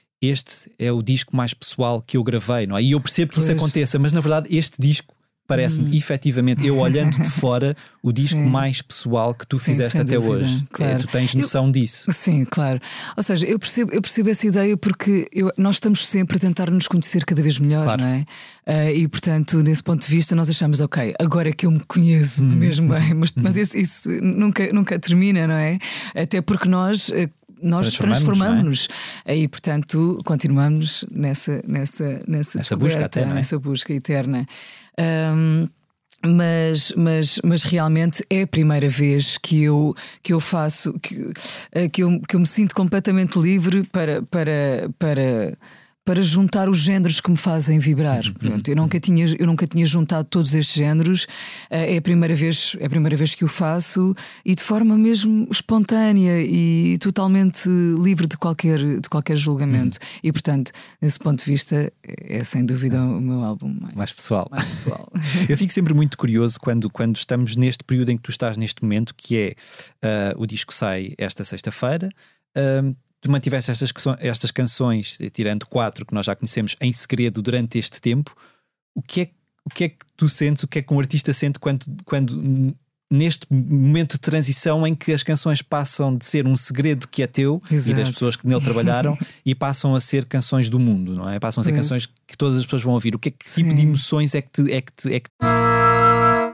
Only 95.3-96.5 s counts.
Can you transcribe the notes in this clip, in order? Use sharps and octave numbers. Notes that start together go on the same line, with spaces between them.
A#1 A#3 E4 E6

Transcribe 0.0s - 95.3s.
este é o disco mais pessoal que eu gravei, não é? E eu percebo que pois. isso aconteça, mas na verdade este disco parece-me hum. efetivamente, eu olhando de fora, o disco sim. mais pessoal que tu sim, fizeste até dúvida, hoje. Claro. É, tu tens noção eu, disso. Sim, claro. Ou seja, eu percebo, eu percebo essa ideia porque eu, nós estamos sempre a tentar nos conhecer cada vez melhor, claro. não é? Uh, e portanto, desse ponto de vista, nós achamos, ok, agora é que eu me conheço hum. mesmo bem, mas, mas hum. isso, isso, nunca, nunca termina, não é? Até porque nós eh, nós transformamos-nos. É? E, portanto, continuamos nessa, nessa, nessa, nessa busca até, é? nessa busca eterna. Um, mas, mas, mas realmente é a primeira vez que eu, que eu faço, que, eh, que, eu, que eu me sinto completamente livre para, para, para para juntar os géneros que me fazem vibrar. Uhum. Pronto, eu, nunca tinha, eu nunca tinha juntado todos estes géneros, eh, é a primeira vez, é a primeira vez que o faço e de forma mesmo espontânea e totalmente livre de qualquer, de qualquer julgamento. Uhum. E portanto, nesse ponto de vista, é sem dúvida o meu álbum mais, mais pessoal. Mais pessoal. eu fico sempre muito curioso quando, quando estamos neste período em que tu estás neste momento, que é uh, o disco sai esta sexta-feira. Uh, mantiveste estas, estas canções, tirando quatro que nós já conhecemos, em segredo durante este tempo, o que é, o que, é que tu sentes, o que é que um artista sente quando, quando neste momento de transição em que as canções passam de ser um segredo que é teu Exato. e das pessoas que nele trabalharam e passam a ser canções do mundo, não é? Passam a ser pois. canções que todas as pessoas vão ouvir. O que, é que tipo de emoções é que, te, é, que te, é que